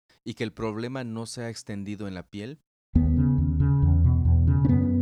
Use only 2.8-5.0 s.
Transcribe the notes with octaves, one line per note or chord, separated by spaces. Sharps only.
D#2 B3
C#3
D#2
C#3
E2
B2
E2
C#3
C#4
F#2 B3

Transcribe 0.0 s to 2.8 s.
y que el problema no se ha extendido en la piel,